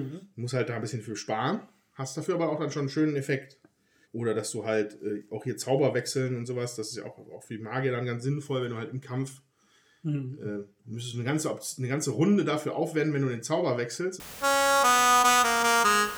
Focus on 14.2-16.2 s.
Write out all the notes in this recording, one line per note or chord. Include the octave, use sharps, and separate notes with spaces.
C#4
B3
B3
A#3
A#3
G#3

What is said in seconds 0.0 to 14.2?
Du musst halt da ein bisschen für sparen, hast dafür aber auch dann schon einen schönen Effekt. Oder dass du halt äh, auch hier Zauber wechseln und sowas, das ist ja auch, auch für die Magier dann ganz sinnvoll, wenn du halt im Kampf Äh, müsstest du eine ganze, eine ganze Runde dafür aufwenden, wenn du den Zauber wechselst